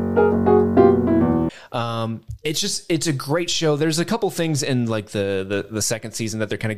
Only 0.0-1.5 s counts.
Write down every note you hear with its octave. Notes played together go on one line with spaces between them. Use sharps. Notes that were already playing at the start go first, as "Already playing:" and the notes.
Already playing: F#1
G#4 A#4
F#1
F#4 G#4
B2 F4 G4
E4
E2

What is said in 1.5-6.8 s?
Um, it's just it's a great show. There's a couple things in like the the, the second season that they're kind of